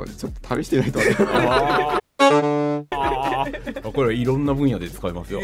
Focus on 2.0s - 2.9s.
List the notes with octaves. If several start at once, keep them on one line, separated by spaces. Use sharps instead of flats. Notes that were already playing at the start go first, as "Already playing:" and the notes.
C#4
D3
D3